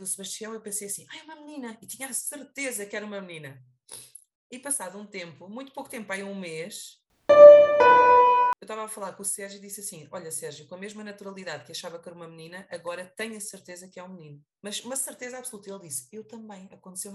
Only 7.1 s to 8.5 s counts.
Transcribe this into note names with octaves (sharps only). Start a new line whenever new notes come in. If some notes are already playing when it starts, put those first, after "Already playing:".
D5
B4